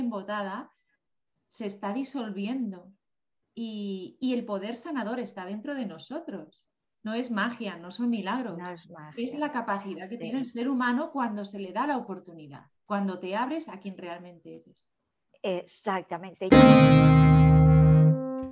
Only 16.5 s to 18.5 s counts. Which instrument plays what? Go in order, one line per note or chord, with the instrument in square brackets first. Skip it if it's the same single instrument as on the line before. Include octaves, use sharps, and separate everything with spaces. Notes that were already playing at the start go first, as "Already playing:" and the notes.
[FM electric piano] D2 B2 C7 [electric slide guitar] D#3 D#5 [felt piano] C4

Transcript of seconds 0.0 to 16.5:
embotada se está disolviendo y, el poder sanador está dentro de nosotros. No es magia, no son milagros. es, la capacidad que tiene el ser humano cuando se le da la oportunidad, cuando te abres a quien realmente eres. Exactamente.